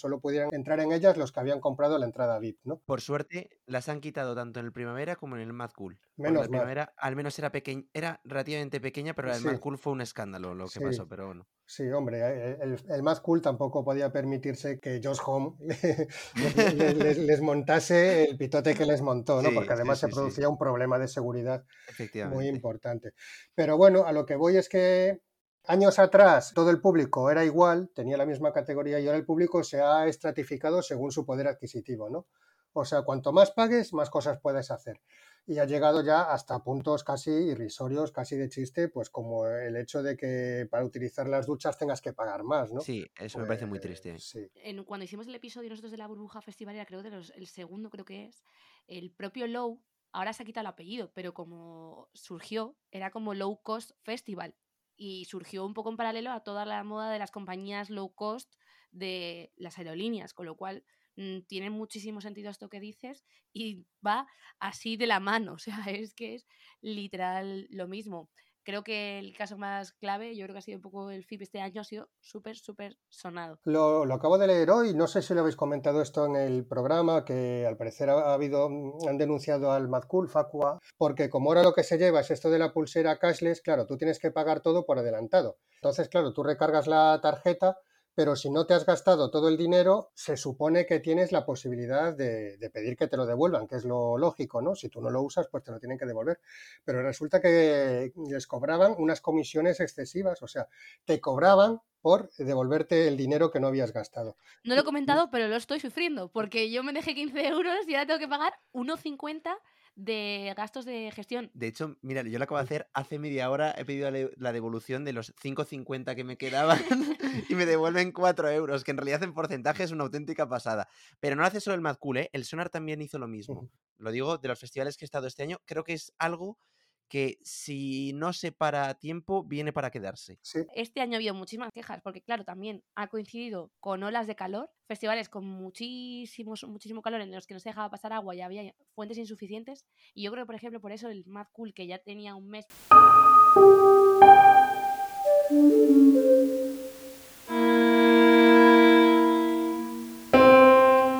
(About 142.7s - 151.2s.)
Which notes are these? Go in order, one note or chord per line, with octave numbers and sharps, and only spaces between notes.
D#6
G4
G5
D5
D4
A4
C#4
C5
A#3 E4
C4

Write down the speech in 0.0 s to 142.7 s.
solo pudieran entrar en ellas los que habían comprado la entrada VIP, ¿no? Por suerte, las han quitado tanto en el Primavera como en el Mad Cool. Menos la mal. Primavera al menos era pequeña, era relativamente pequeña, pero la del Sí. Mad Cool fue un escándalo lo que Sí. pasó, pero bueno. Sí, hombre, eh, el, el más cool tampoco podía permitirse que Josh Home les, les- les- les montase el pitote que les montó, ¿no? Sí, Porque además sí, se producía un problema de seguridad muy importante. Pero bueno, a lo que voy es que años atrás todo el público era igual, tenía la misma categoría y ahora el público se ha estratificado según su poder adquisitivo, ¿no? O sea, cuanto más pagues, más cosas puedes hacer. Y ha llegado ya hasta puntos casi irrisorios, casi de chiste, pues como el hecho de que para utilizar las duchas tengas que pagar más, ¿no? Sí, eso me parece muy Pues, triste. Sí. En- cuando hicimos el episodio nosotros de la burbuja festivalera, creo de los, el segundo creo que es, el propio Low, ahora se ha quitado el apellido, pero como surgió, era como Low Cost Festival. Y surgió un poco en paralelo a toda la moda de las compañías low cost de las aerolíneas, con lo cual tiene muchísimo sentido esto que dices y va así de la mano, o sea, es que es literal lo mismo. Creo que el caso más clave, yo creo que ha sido un poco el FIP este año, ha sido súper, súper sonado. Lo, lo acabo de leer hoy, no sé si lo habéis comentado esto en el programa, que al parecer ha, ha habido, mm, han denunciado al Madcool, Facua, porque como ahora lo que se lleva es esto de la pulsera cashless, claro, tú tienes que pagar todo por adelantado. Entonces, claro, tú recargas la tarjeta, pero si no te has gastado todo el dinero, se supone que tienes la posibilidad de, de pedir que te lo devuelvan, que es lo lógico, ¿no? Si tú no lo usas, pues te lo tienen que devolver. Pero resulta que les cobraban unas comisiones excesivas, o sea, te cobraban por devolverte el dinero que no habías gastado. No lo he comentado, pero lo estoy sufriendo, porque yo me dejé 15 euros y ahora tengo que pagar 1,50 de gastos de gestión. De hecho, mira, yo lo acabo de hacer hace media hora. He pedido la- devolución de los 5,50 que me quedaban y me devuelven 4 euros, que en realidad en porcentaje es una auténtica pasada. Pero no lo hace solo el Mad Cool, ¿eh? El Sonar también hizo lo mismo. Lo digo de los festivales que he estado este año. Creo que es algo que si no se para a tiempo, viene para quedarse. Sí, Este año ha habido muchísimas quejas, porque claro, también ha coincidido con olas de calor, festivales con muchísimos, muchísimo calor en los que no se dejaba pasar agua y había fuentes insuficientes. Y yo creo, por ejemplo, por eso el Mad Cool, que ya tenía un mes